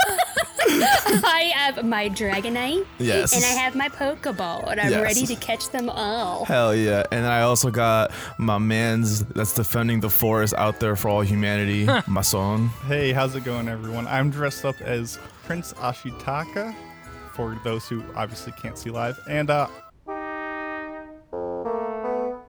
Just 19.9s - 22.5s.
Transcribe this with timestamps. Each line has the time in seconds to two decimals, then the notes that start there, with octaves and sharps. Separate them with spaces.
20.08 D#4 G4
21.33 F2
21.65 A3 A#3
22.04 B3